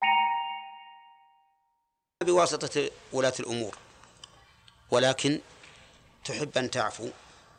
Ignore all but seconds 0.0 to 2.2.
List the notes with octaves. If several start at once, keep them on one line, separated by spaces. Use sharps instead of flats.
G5 A#5 A#6 C#7 D#7 F7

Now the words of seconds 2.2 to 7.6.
بواسطة ولاة الأمور. ولكن تحب أن تعفو